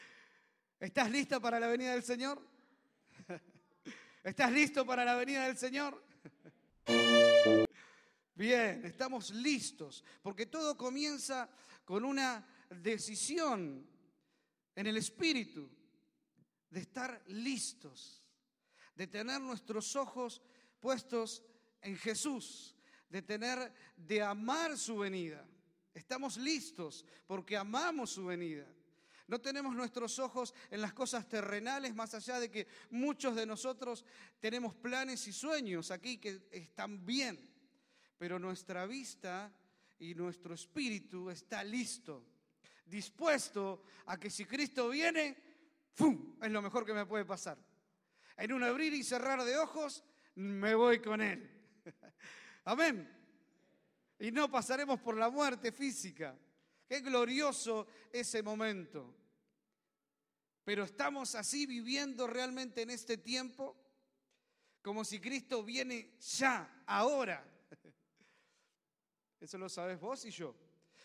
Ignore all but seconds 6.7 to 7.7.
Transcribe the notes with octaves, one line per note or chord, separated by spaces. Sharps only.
A#2 D5
A2